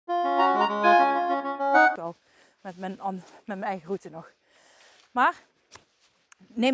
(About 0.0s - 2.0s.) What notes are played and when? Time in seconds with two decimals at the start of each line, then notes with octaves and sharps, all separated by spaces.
0.08 F4
0.24 C#4
0.39 F#4 A#5
0.54 G#3
0.61 A#5
0.69 G#3
0.83 F4 G#5
0.99 C#4
1.14 F4
1.29 C#4
1.44 C#4
1.59 C#4
1.74 D#4 F#5